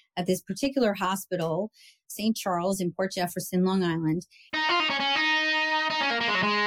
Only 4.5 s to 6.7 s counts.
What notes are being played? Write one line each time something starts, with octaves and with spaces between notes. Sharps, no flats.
D#4
F4
D#4
C#4
C#4
D#4
D#4
C#4
A#3
A#3
G#3
F#3
G#3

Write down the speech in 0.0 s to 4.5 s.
at this particular hospital, St. Charles in Port Jefferson, Long Island.